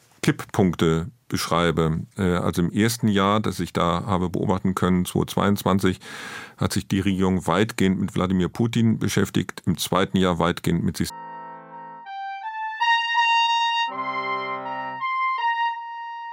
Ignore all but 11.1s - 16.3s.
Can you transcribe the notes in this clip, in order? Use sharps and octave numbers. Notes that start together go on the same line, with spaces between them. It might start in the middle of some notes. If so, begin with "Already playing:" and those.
Already playing: E3 A3 C4 A#5
A#5
G5
A5
A#5
A#5
C3 G3 C4 C6
A#5
C6
A#5
A#5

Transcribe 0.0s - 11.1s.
Kipppunkte beschreibe. Äh, also im ersten Jahr, das ich da habe beobachten können, 2022, hat sich die Regierung weitgehend mit Wladimir Putin beschäftigt, im zweiten Jahr weitgehend mit sich